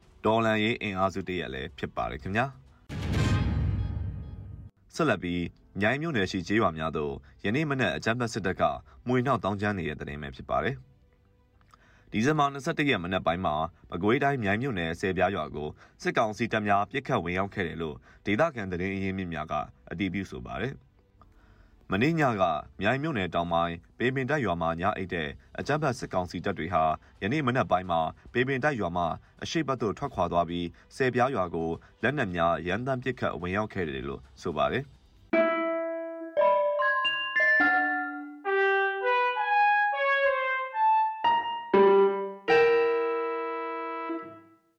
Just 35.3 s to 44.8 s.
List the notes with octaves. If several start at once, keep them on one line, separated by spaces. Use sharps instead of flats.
E4
D5 D#5 B5
C6 G#6
F7
D#5 A6 C7
D4 F#5 F6
G4
B4
G#5
C#5
C5
A5
A#5
G3
E4 A#4 G5 A5